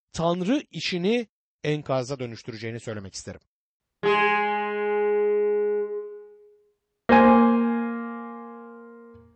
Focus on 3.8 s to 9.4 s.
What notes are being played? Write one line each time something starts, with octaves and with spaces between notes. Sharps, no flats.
G#3 G#4
A#3 C5 G#5